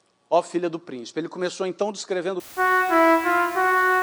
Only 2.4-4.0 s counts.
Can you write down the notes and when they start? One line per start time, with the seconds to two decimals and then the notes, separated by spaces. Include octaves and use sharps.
2.58 F#4
2.91 E4
3.25 F4
3.57 F#4